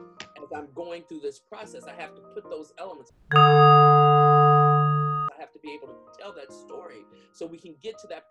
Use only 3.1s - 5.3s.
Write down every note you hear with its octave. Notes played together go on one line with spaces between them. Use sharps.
D3 D#6 G#6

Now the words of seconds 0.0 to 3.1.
As I'm going through this process, I have to put those elements.